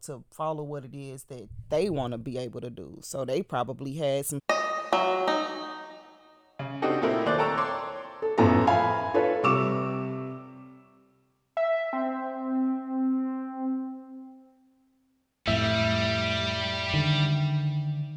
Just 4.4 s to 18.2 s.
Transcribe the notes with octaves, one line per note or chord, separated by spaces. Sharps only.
D#5
F#3
D#4
C#3
C4 D4 D#4 F#4 G4 A4
A#2 A3 C4 E4 A#4
D#2 C5 D5 F#6
A4 G5 A5 A#5 C#6 E6
C#5 C6 D6
A4
A1 F#2 F3 B3 A4 A#5
E5 F5 G#5 B5
F4 A4 B4 C#5
C3 G3 C#6 D6 E6 E7
E5
C4
F2 A2 G3 E5
D3 D#3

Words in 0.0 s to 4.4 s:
to follow what it is that they want to be able to do. So they probably had some